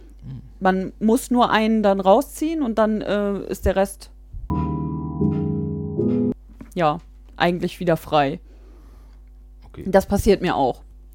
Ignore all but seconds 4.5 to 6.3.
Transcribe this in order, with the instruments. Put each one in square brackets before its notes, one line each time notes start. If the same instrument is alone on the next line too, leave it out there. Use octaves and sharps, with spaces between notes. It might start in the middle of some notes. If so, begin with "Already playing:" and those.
Already playing: [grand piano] D#2 C#3 E3 G3 B5
F#2 D#3 G#3
A#2 F3 G#3 B3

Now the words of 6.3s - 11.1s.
ja eigentlich wieder frei. Okay. Das passiert mir auch.